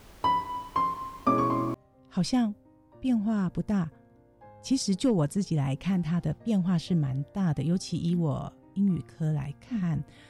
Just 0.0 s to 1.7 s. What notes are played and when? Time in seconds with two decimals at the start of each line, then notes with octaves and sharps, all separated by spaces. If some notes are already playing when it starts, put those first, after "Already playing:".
0.24 B5
0.76 C6
1.27 B2 G#3 C#4 E4 D6
1.38 C#6
1.50 C6